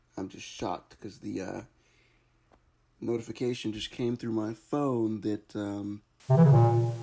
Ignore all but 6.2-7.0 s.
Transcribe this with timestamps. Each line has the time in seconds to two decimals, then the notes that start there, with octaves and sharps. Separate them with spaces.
6.30 C3
6.37 E3
6.45 C#3
6.52 A#2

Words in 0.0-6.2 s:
I'm just shocked because the uh, notification just came through my phone that um,